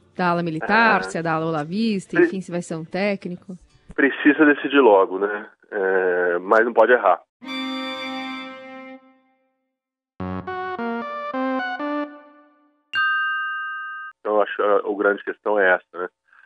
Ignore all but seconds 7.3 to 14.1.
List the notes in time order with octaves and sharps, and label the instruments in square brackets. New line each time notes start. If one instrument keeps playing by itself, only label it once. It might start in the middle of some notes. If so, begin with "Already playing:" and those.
[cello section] C4 [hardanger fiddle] D#4 D6
[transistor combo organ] F#2
F#4
A#3
D5
C4
F#5
D4
[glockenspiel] D#6 G6 F7